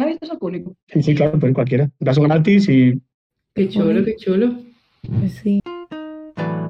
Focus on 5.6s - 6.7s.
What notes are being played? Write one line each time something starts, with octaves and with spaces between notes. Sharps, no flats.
F4
D#4
A2 D3 E3 F#3 B4 D5